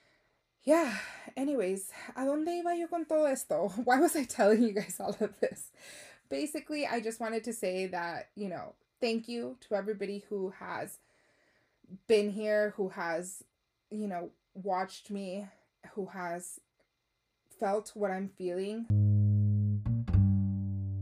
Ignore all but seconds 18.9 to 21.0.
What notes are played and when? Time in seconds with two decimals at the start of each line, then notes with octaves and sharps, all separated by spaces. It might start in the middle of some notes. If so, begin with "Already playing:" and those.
Already playing: G#2
19.86 A#2
20.08 F2
20.13 G2